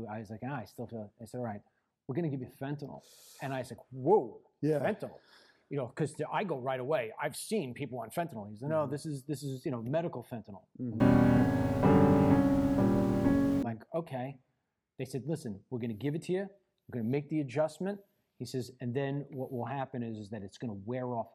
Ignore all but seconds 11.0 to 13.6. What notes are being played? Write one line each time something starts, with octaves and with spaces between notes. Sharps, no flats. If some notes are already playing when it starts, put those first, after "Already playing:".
Already playing: E2 B2 G3 C#4
G#1
F#2 D3 G3
C2 C#4
A#2 G3
F#1 C#4